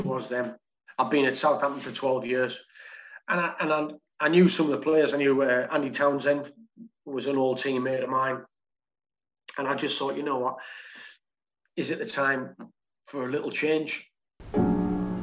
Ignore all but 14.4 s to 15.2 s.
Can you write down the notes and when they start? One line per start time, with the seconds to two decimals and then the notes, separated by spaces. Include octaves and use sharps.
14.54 A#1 F#3 C#4 D4 G#4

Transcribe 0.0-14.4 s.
it was then. I've been at Southampton for 12 years. And I, and I, I knew some of the players. I knew uh, Andy Townsend was an old teammate of mine. And I just thought, you know what? Is it the time for a little change?